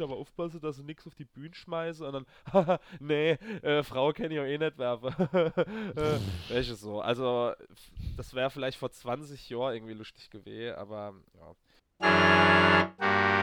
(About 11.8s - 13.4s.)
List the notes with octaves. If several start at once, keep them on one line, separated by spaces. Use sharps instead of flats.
F#2 E3 F#3 D4 G#4 F6
G2 A#3 F#4 G4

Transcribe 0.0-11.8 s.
aber aufpassen, dass du nichts auf die Bühne schmeißt und dann, haha, nee, äh, Frau kann ich auch eh nicht werfen. äh, welches so. Also, das wäre vielleicht vor 20 Jahren irgendwie lustig gewesen, aber ja.